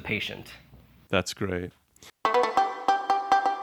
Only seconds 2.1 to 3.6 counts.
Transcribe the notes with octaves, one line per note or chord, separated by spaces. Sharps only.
A3
B3
A3
G4
G4
G4
G4
G4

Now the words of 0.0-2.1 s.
patient. That's great